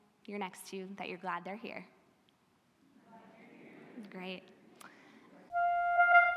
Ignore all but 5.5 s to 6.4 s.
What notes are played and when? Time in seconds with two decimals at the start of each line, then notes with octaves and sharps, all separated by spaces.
5.52 F5
5.98 F5
6.13 F5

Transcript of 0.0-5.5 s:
you're next to you that you're glad they're here. Great.